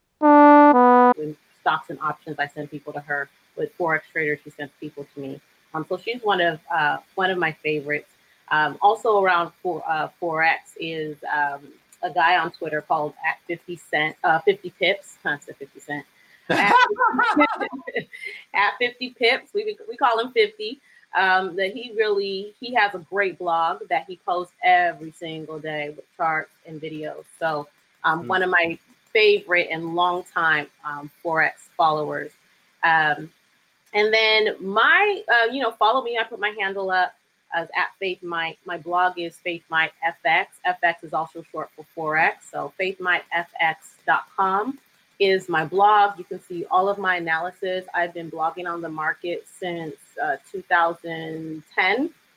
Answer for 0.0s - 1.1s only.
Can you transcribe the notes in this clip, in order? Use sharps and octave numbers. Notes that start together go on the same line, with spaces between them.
D4
B3